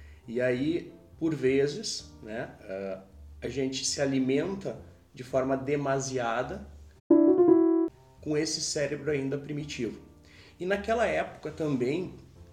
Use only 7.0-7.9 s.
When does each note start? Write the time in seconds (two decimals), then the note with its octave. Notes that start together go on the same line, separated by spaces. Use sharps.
7.10 D4 E4
7.27 F#4
7.38 F4
7.48 E4 F#4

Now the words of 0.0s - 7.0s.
E aí, por vezes, né, uh, a gente se alimenta de forma demasiada